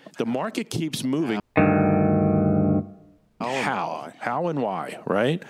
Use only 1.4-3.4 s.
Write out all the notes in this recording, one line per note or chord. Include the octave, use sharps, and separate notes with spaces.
D2 G2 D#3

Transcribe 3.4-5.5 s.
How? How, how and why, right?